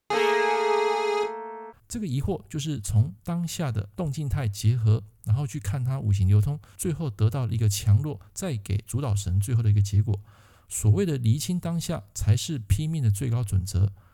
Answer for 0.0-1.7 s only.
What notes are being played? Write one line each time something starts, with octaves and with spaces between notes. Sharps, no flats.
A3 A#3 G#4 A4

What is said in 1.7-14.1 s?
这个疑惑就是从当下的动静态结合，然后去看它五行流通，最后得到一个强弱，再给主导神最后的一个结果。所谓的厘清当下，才是批命的最高准则。